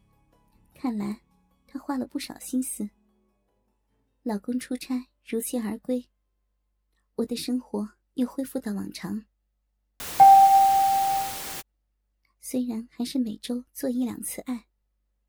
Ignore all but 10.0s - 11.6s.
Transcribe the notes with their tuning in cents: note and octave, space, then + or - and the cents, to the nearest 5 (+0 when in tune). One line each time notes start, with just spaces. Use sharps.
G5 +0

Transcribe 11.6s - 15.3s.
虽然还是每周做一两次爱，